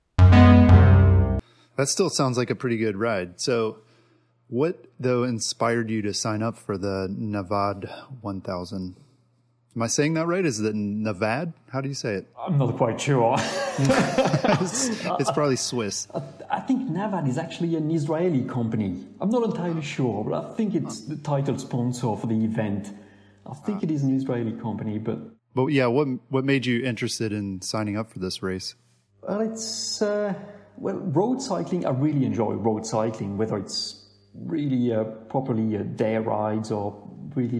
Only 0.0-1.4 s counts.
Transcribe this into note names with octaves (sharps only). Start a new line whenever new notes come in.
F#2
G#3 B3
C2 F#2 C3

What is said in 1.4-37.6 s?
that still sounds like a pretty good ride. So, what though inspired you to sign up for the Navad 1000? Am I saying that right? Is it Navad? How do you say it? I'm not quite sure. it's, it's, probably Swiss. I think Navad is actually an Israeli company. I'm not entirely sure, but I think it's the title sponsor for the event. I think it is an Israeli company, but. But yeah, what what made you interested in signing up for this race? Well, it's uh, well, road cycling. I really enjoy road cycling, whether it's really uh, properly uh, day rides or really